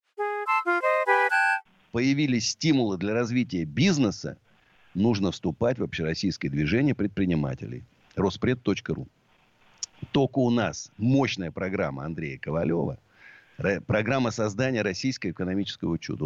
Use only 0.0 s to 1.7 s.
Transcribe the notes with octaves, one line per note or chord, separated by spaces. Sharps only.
G#4
A5 C6 E6
F4
C5 D#5
G4 B4 G#5 B5
G5 A5 F#6 G#6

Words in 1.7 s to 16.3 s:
появились стимулы для развития бизнеса, нужно вступать в общероссийское движение предпринимателей. Роспред.ру. Только у нас мощная программа Андрея Ковалева, программа создания российского экономического чуда.